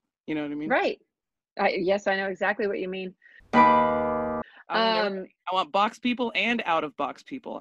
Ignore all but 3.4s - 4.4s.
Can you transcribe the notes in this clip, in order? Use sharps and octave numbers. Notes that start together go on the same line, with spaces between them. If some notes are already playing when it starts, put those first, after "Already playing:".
D#2 B4 B5 D6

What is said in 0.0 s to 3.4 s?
You know what I mean? Right. I, yes, I know exactly what you mean.